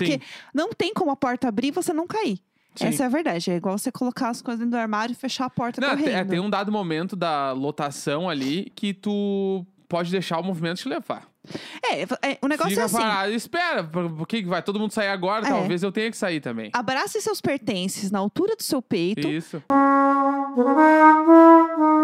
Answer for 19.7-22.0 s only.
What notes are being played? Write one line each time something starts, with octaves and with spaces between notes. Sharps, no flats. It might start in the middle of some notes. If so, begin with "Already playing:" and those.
Already playing: C#4
B3
C#4
D#4
E4
D#4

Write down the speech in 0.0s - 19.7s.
Porque não tem como a porta abrir e você não cair. Sim. Essa é a verdade. É igual você colocar as coisas dentro do armário e fechar a porta Não, correndo. é, tem um dado momento da lotação ali que tu pode deixar o movimento te levar. É, é, o negócio Fica é assim. parado, espera, por por que que vai todo mundo sair agora? É. Talvez eu tenha que sair também. Abrace seus pertences na altura do seu peito, Isso.